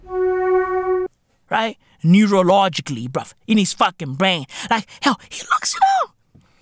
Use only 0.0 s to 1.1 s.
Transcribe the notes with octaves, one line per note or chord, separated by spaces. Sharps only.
F#4